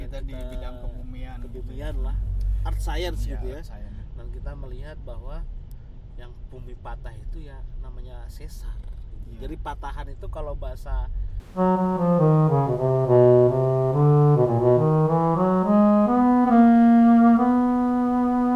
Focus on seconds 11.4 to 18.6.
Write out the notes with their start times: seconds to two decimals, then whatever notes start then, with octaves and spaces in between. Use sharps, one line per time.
11.56 F#3
11.77 F#3
11.98 F3
12.19 D#3
12.49 C#3
12.68 B2
12.77 C3
13.07 B2
13.49 C3
13.93 D3
14.36 B2
14.47 A#2
14.60 B2
14.78 D#3
15.08 E3
15.37 F#3
15.65 G#3
16.08 B3
16.46 B3
16.51 A#3
17.38 B3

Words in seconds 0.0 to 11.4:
kita di bidang kebumian gitu kebumian lah, art science Iya, gitu ya. saya. Dan kita melihat bahwa yang bumi patah itu ya namanya sesar. gitu. Iya. Jadi patahan itu kalau bahasa